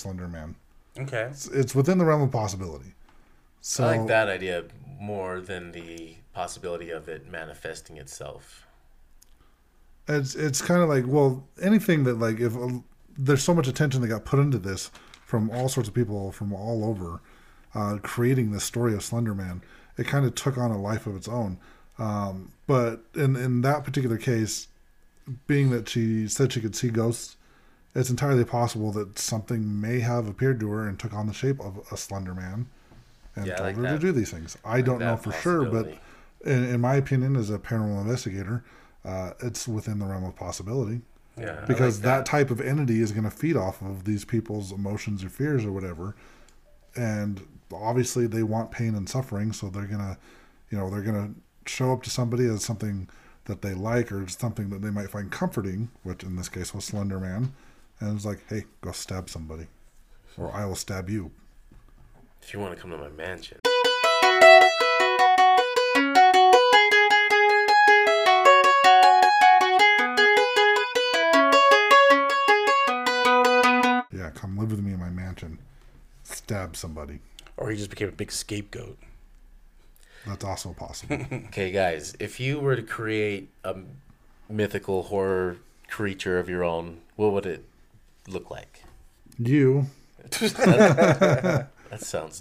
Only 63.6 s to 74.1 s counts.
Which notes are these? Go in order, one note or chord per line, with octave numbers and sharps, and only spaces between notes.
B4
B4
E5
F#4
E5
E5
B4
F#4
F#4
F#4
B4
B4
C#4
F#4
F#4
B4
G#4
G#4
G#4
G#4
G#5
G#5
G#4
E5
F#4
C#5
C#5
F#4
G#5
G#5
F#4
F#4
G#4
B3
G#4
B4
G#4
B4
B4
E4
C#4
C#5
G#4
C#5
C#4
C#5
G#4
C#5
B3
B4
B3
B4
B3
B3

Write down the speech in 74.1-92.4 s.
yeah come live with me in my mansion. Stab somebody. Or he just became a big scapegoat. that's also possible. Okay, guys, if you were to create a mythical horror creature of your own, what would it look like? you That sounds